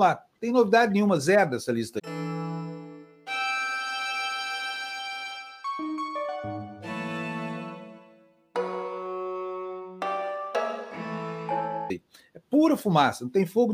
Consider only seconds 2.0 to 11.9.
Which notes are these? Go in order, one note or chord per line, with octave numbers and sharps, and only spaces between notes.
E3 D4 A4
G5 E6
C#6
D#4
C#6
D5
F#5
G#2
E3 F#3 A3 A#3 E4 B4 C#5 A5
F#3 B4
G4 D5
G#3 A#3 C#5 E5
E3 A3
E4 C#5 G#5 A5